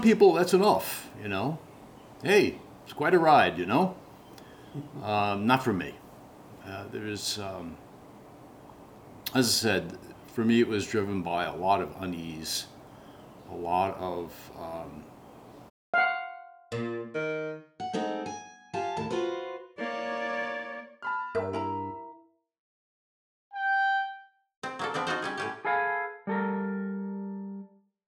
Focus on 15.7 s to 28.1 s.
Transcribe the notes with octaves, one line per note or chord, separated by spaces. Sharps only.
F5 F#5
A#2
D#3
F#5
G#3 A3 C4 D#4
G#5
F4 G4 F5 G#5 A5
D#2 A2 A5
F4 F#4 B4 C5
A#3 C#5 D5
A5 B5 F6
G2 A#4 E5
E4 A#4 A#5
G5
C4
F#3 A#3 A4
F3 B3 C4 D4
D#4 F4 F#4 C5
G3 C#4 G#4
A2 C#4 G4
G#4 A4 B4 F5 F#5 G#5
G3 A4 A#4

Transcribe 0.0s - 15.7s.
people, that's enough. You know, hey, it's quite a ride. You know, um, not for me. Uh, there's, um, as I said, for me, it was driven by a lot of unease, a lot of, um,